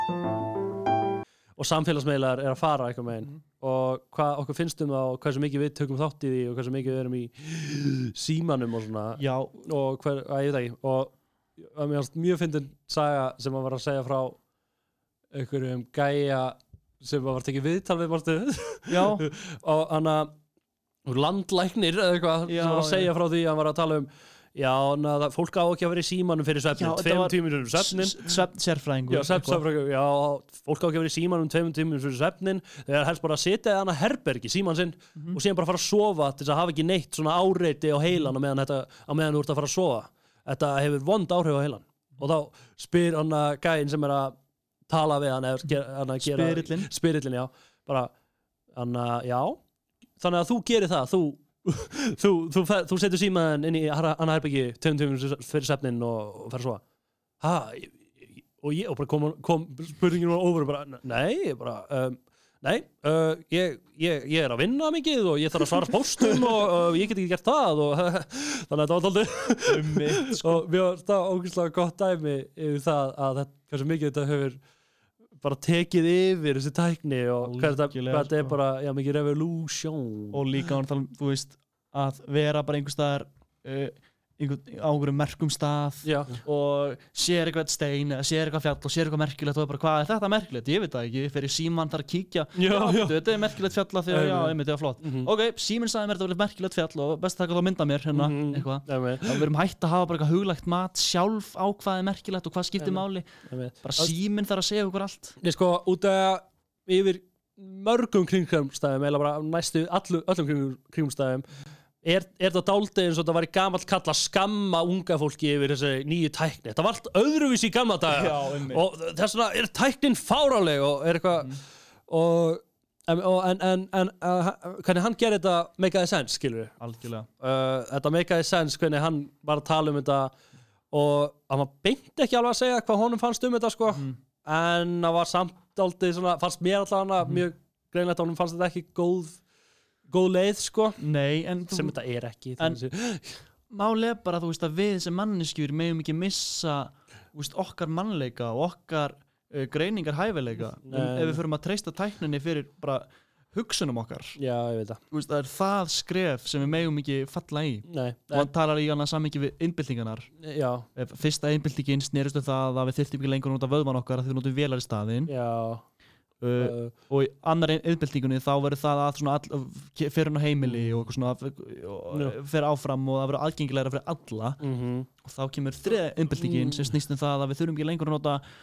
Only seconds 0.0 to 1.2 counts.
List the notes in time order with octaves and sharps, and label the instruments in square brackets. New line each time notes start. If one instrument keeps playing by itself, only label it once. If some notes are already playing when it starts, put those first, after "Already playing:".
Already playing: [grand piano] A5
F3
A2
A2
G3
G3
A2 G5
G3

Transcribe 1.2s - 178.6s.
og samfélagsmeilar er að fara eitthvað meginn Mhm. og hvað okkur finnst um það og hversu mikið við tökum þátt í því og hversu mikið við erum í símanum og svona. Já, og hver, að ég veit ekki. Og að mér fannst mjög fyndin saga sem hann var að segja frá einhverjum gæja sem var tekið viðtal við já. Og hann að landlæknir eða eitthvað sem var að segja frá því að hann var að tala um já, na, fólk á ekki að vera í símanum fyrir svefnin, tveim tímur fyrir svefnin svefn sérfræðingur Já, svefnsafræðingur, já, fólk á ekki að vera í símanum tveimum tímum fyrir svefnin, þeir er helst bara að sitja í hana herbergi, síman sinn Mhm. og síðan bara fara að sofa til þess að hafa ekki neitt svona áreiti á heilan á meðan, þetta, á meðan þú ert að fara að sofa. Þetta hefur vond áhrif á heilan og þá spyr hann að gæinn sem er að tala við hann, ger- hann að gera Spyrillinn. spyrillin, já, bara hann að, já. Þannig að þú gerir það, þú þú, þú, þú setur símaðan inn í hann herbyggi tveim tímum fyrir svefnin og, og fer að sofa ha, og ég og bara kom, kom spurningin var over og bara, nei, bara um, nei, uh, ég, ég, ég er að vinna mikið og ég þarf að svara postum og uh, ég get ekki gert það og þannig að þetta var aldrei Einmitt, og mér var það ógeðslega gott dæmi yfir það að þetta, hversu mikið þetta hefur bara tekið yfir þessi tækni og hvað þetta, er sko. bara já, mikið revolution og líka þú veist að vera bara einhver staðar uh, á einhverjum merkum stað já, og sér eitthvað stein eða sér eitthvað fjall og sér eitthvað merkilegt og er bara hvað er þetta merkilegt, ég veit það ekki, fyrir síman þar að kíkja. Já, já. þetta er merkilegt fjall af því að já, Einmitt. það er flott. Mhm. ok, síminn sagði mér þetta var merkilegt fjall og best að taka þá mynda mér hérna, Mhm. eitthvað. Einmitt, þá við erum hægt að hafa bara eitthvað huglagt mat sjálf á hvað er merkilegt og hvað skiptir máli. Bara síminn þarf að segja okkur allt. Ég sko, út að yfir mörgum kringumstæðum eða bara næstu allu, öllum kringum, kringumstæðum er, er það dálítið eins og það var í gamall kall að skamma unga fólki yfir þessi nýju tækni? Þetta var allt öðruvísi í gamla einmitt. og þess vegna er tæknin fáráleg og er eitthvað og, en, en, en, en uh, hvernig hann gerir þetta meikaði sens, skilur við uh, þetta meikaði sens hvernig hann var að tala um þetta og hann var beint ekki alveg að segja hvað honum fannst um þetta sko. En það var samt aldrei svona, fannst mér alltaf hana mjög greinlegt að honum fannst þetta ekki góð góð leið sko. Nei, en þú sem þetta er ekki En- er bara þú veist að við sem manneskjur megum ekki missa þú veist, okkar mannleika og okkar uh, greiningar hæfileika. Um, ef við förum að treysta tækninni fyrir bara hugsunum okkar já, ég veit það. Þú veist, það er það skref sem við megum ekki falla í. Nei, og hann talar í annað samingi við innbyltingarnar. Já, fyrsta innbyltingin snerist um það að við þyrftum ekki lengur að nota vöðvan okkar að við notum vélar í staðinn. Já uh, og í annar innbyltingunni þá verður það að all, fyrir hann á heimili og eitthvað svona og fyrir áfram og það verður aðgengilegra fyrir alla. Mm og þá kemur þriða innbyltingin sem snýst um það að við þurfum ekki lengur að nota